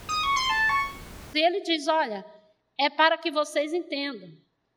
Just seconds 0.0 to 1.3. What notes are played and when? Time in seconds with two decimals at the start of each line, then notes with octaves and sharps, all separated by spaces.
0.09 D#6
0.23 C#6
0.36 C6
0.50 A5
0.69 C#6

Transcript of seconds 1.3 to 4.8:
E ele diz: olha, é para que vocês entendam.